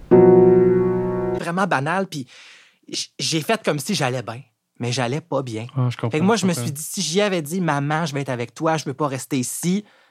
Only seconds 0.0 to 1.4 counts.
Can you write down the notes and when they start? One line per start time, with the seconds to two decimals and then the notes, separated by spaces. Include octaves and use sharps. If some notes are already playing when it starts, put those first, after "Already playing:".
0.11 B2 F3 F#3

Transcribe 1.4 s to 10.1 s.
vraiment banale, puis j'ai fait comme si j'allais bien, mais j'allais pas bien. Ah, je fait que moi, je me suis dit, si j'y avais dit, maman, je vais être avec toi, je veux pas rester ici,